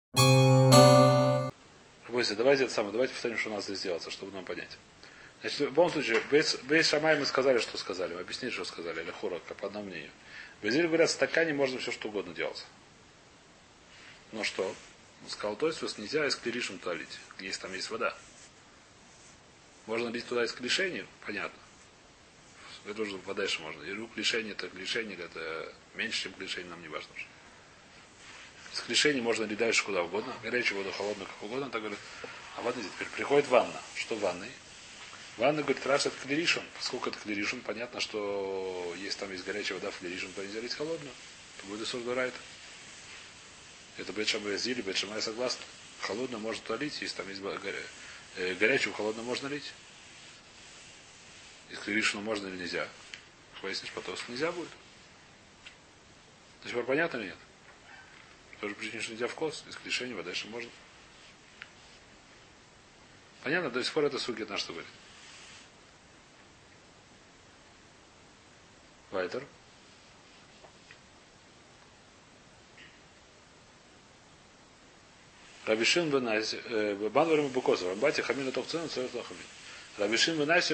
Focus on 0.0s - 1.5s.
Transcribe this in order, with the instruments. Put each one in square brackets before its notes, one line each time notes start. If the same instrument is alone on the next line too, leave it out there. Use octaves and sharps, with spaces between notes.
[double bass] C3 [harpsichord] G#5 C#6 D6
[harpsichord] B3 D4 C5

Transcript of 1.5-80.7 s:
ну. Бойся, давайте это самое, давайте повторим, что у нас здесь делается, чтобы нам понять. Значит, в любом случае, без, без Шамай мы сказали, что сказали, мы объяснили, что сказали, или хора, как по одному мнению. Безиль говорят, в стакане можно все что угодно делать. Но что? Сказал, то есть нельзя из клиришем туда лить, если там есть вода. Можно лить туда из клишения, понятно. Это уже вода еще можно. И рук это клишение, или это меньше, чем клишение, нам не важно уже. Из клишений можно лить дальше куда угодно. Горячую воду, холодную, как угодно. Так говорит. А воды теперь приходит ванна. Что в ванной? Ванна, говорит, Раш, это клиришин. Поскольку это клиришин, понятно, что если там есть горячая вода в клиришин, то нельзя лить холодную. То будет Сурдурайт. Это Бет Шамай Зили, Бет Шамай согласны. Холодную можно туда лить, если там есть горя- э, горячую, холодную можно лить. Из клиришина можно или нельзя. Пояснишь потом, нельзя будет. До сих пор понятно или нет? Тоже причина, что нельзя в кос, из клишения, а дальше можно. Понятно? До сих пор это суги наш что говорит. Вайтер. Рабишин Банварим Букозов, Бати Хамина Тохцена, Царь Хамин. Рабишин Бенаси